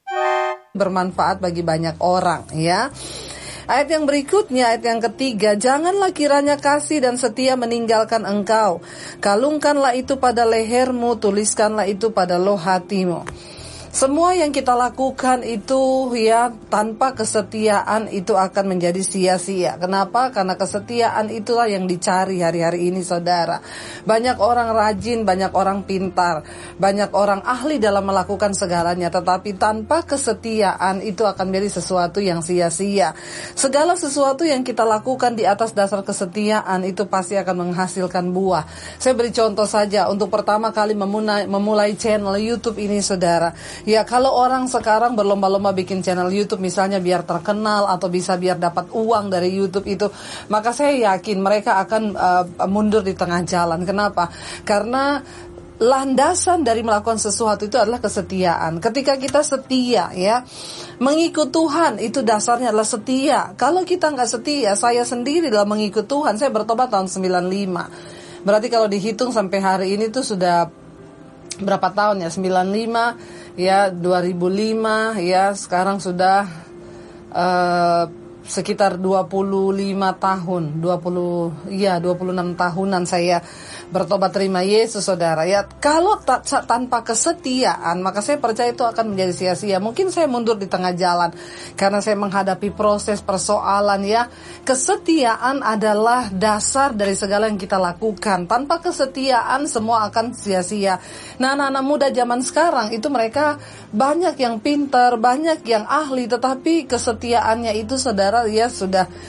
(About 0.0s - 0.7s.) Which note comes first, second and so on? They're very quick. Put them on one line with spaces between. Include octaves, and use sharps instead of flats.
G5 F#4 D#5 A5 C6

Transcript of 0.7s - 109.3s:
bermanfaat bagi banyak orang ya. Ayat yang berikutnya, ayat yang ketiga, janganlah kiranya kasih dan setia meninggalkan engkau. Kalungkanlah itu pada lehermu, tuliskanlah itu pada loh hatimu. Semua yang kita lakukan itu ya tanpa kesetiaan itu akan menjadi sia-sia. Kenapa? Karena kesetiaan itulah yang dicari hari-hari ini saudara. Banyak orang rajin, banyak orang pintar, banyak orang ahli dalam melakukan segalanya. Tetapi tanpa kesetiaan itu akan menjadi sesuatu yang sia-sia. Segala sesuatu yang kita lakukan di atas dasar kesetiaan itu pasti akan menghasilkan buah. Saya beri contoh saja untuk pertama kali memulai, memulai channel YouTube ini saudara Ya kalau orang sekarang berlomba-lomba bikin channel YouTube misalnya biar terkenal atau bisa biar dapat uang dari YouTube itu, maka saya yakin mereka akan uh, mundur di tengah jalan. Kenapa? Karena landasan dari melakukan sesuatu itu adalah kesetiaan. Ketika kita setia ya, mengikut Tuhan itu dasarnya adalah setia. Kalau kita nggak setia, saya sendiri dalam mengikut Tuhan, saya bertobat tahun 95. Berarti kalau dihitung sampai hari ini tuh sudah berapa tahun ya? 95 ya 2005 ya sekarang sudah uh, sekitar 25 tahun 20 ya 26 tahunan saya bertobat terima Yesus saudara. Ya kalau ta tanpa kesetiaan maka saya percaya itu akan menjadi sia-sia. Mungkin saya mundur di tengah jalan karena saya menghadapi proses persoalan ya. Kesetiaan adalah dasar dari segala yang kita lakukan. Tanpa kesetiaan semua akan sia-sia. Nah anak-anak muda zaman sekarang itu mereka banyak yang pintar banyak yang ahli tetapi kesetiaannya itu saudara ya sudah